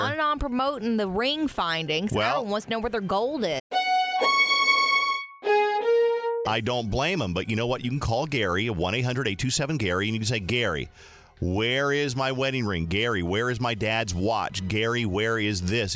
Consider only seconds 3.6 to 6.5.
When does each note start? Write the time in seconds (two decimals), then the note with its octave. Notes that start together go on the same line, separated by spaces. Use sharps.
3.73 F#5
4.22 C#6
5.45 G#4
5.84 A#4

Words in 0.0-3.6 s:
on and on promoting the ring findings. Well, Everyone wants to know where their gold is.